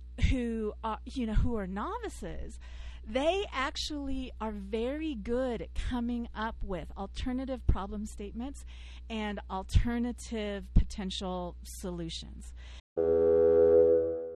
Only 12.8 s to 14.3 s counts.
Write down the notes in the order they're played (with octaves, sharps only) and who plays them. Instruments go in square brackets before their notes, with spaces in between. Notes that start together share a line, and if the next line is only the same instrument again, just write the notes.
[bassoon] E2